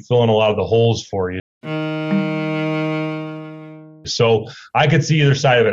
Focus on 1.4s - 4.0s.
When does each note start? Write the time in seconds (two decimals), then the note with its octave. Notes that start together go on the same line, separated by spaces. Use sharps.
1.65 D#3
2.11 G3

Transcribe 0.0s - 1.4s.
fill in a lot of the holes for you.